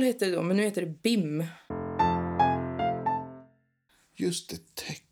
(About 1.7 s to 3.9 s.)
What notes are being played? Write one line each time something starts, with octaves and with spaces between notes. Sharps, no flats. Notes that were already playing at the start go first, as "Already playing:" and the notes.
Already playing: F1
F2 A5
C3 G#5
F1 F5
A5